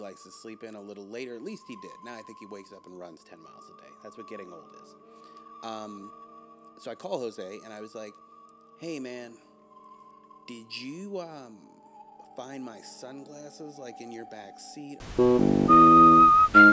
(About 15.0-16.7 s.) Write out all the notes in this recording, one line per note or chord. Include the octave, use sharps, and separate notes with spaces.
B2
G1
E2 D#6
G#2 F6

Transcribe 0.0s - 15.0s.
likes to sleep in a little later. At least he did. Now I think he wakes up and runs 10 miles a day. That's what getting old is. Um, so I call Jose and I was like, hey man, did you um, find my sunglasses like in your back seat?